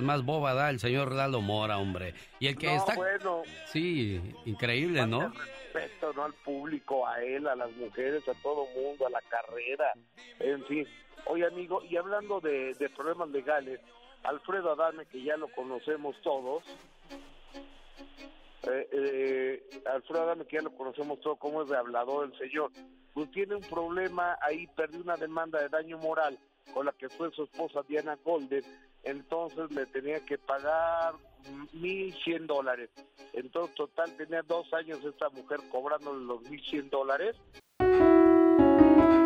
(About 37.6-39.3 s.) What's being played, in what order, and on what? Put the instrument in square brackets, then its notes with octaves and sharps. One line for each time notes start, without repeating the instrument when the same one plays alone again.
[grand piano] F#4
E4
C#4
D#4
E4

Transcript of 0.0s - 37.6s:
más boba da el señor Lalo Mora, hombre? Y el que está... bueno. Sí, increíble, ¿no? Respeto, ¿no? Al público, a él, a las mujeres, a todo mundo, a la carrera, en fin. Oye, amigo, y hablando de, de problemas legales, Alfredo Adame, que ya lo conocemos todos, eh, eh, Alfredo Adame, que ya lo conocemos todos, como es de hablador el señor, pues tiene un problema ahí, perdió una demanda de daño moral con la que fue su esposa Diana Golden, entonces le tenía que pagar mil cien dólares. Entonces, total, tenía dos años esta mujer cobrándole los mil cien dólares